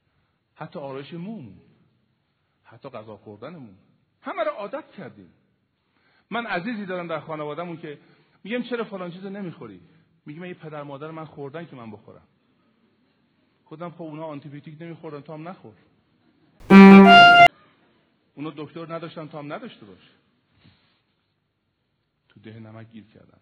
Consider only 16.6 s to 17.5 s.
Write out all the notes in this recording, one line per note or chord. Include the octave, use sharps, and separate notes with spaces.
G3
F5